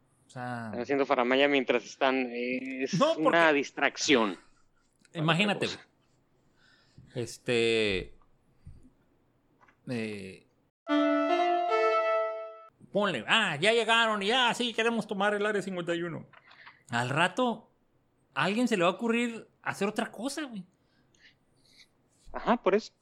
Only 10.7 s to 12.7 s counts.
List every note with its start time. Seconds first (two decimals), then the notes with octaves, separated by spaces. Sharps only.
10.88 D4 E5
11.29 F4
11.69 A4 E5